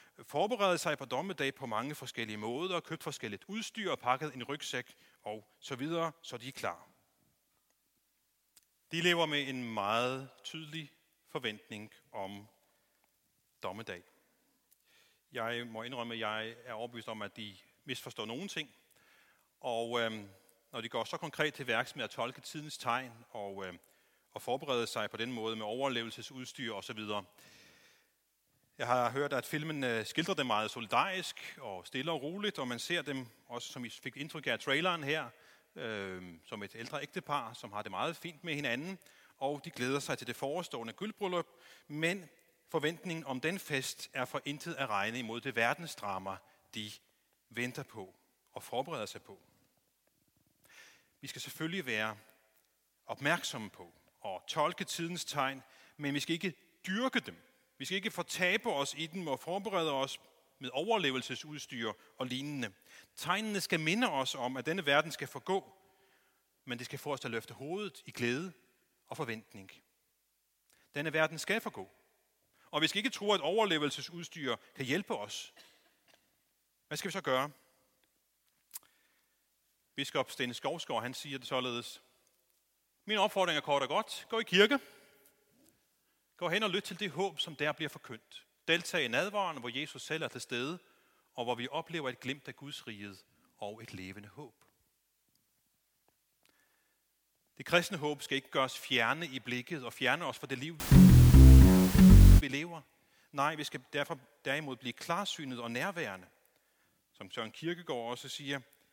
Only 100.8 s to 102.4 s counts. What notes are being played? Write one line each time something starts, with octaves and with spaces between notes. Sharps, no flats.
C#3 F#3
E1
C2
F#2
D3 F#3
F#1